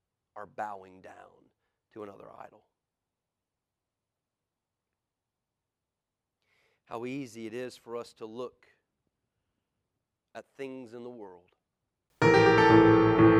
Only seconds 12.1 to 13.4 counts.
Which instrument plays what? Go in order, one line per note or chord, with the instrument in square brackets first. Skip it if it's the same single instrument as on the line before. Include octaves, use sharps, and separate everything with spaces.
[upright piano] A#1 A2 E3 [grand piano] A#4
[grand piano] G4
G4
A4
[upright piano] A#1 A2 E3
A2 E3